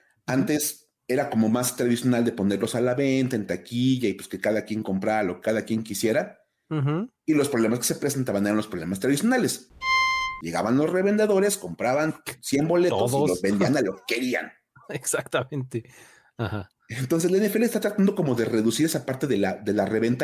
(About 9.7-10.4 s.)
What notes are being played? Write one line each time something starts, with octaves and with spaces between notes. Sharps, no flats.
C6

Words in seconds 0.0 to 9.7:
Antes era como más tradicional de ponerlos a la venta en taquilla y pues que cada quien comprara lo que cada quien quisiera. Y los problemas que se presentaban eran los problemas tradicionales.